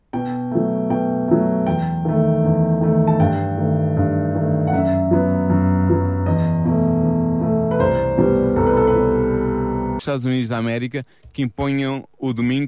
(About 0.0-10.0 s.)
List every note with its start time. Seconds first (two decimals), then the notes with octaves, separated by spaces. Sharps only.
0.13 B2 G5
0.51 F#3 A3
0.90 B2 G5
1.28 F#3 A3
1.67 E2 G5
2.05 D#3 A3
2.44 E2
2.81 D#3 A3
3.07 A5
3.20 G2 G5
3.58 D#3 A3
3.97 G2
4.35 D#3 A3
4.67 F#5
4.73 F#2 E5
5.11 F#3 B3
5.50 F#2
5.88 F#3 B3
6.26 E2 D#5
6.65 B2 A3
7.03 E2
7.41 B2 A3
7.71 B4
7.79 C2 C5
8.18 B2 G3 B3
8.56 C2 A4
8.67 B4
8.77 A4
8.87 B4
8.95 B2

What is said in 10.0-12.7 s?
Estados Unidos da América que imponham o domingo